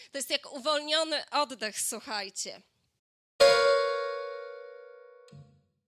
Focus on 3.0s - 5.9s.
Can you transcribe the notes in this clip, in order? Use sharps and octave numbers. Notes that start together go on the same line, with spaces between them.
A#4 B4 C#5 F5 A#5